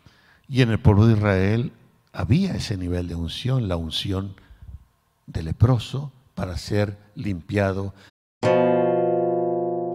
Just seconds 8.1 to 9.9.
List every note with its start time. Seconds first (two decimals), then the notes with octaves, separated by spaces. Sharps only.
8.43 B2 F3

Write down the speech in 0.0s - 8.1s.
Y en el pueblo de Israel había ese nivel de unción, la unción de leproso para ser limpiado